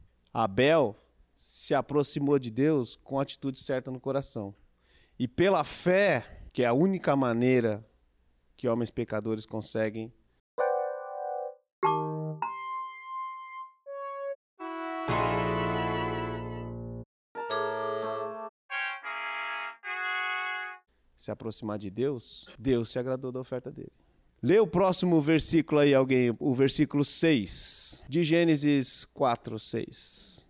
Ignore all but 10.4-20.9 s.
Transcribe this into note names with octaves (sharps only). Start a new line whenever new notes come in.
B4 C5 D5 F#5 G5
D#3 G4 A5 D6
A#5 C6
C#5
E4 F#4
A#1 D#4 F4 G#4 A4 B5
A#4 A5 A#5
A2 G#4 D6
A3 C5
C#4 C5 C#5 G5
A#3 C#4 E4 G#4
F#4 G#4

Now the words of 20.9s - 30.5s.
se aproximar de Deus, Deus se agradou da oferta dele. Lê o próximo versículo aí, alguém, o versículo 6, de Gênesis 4, 6.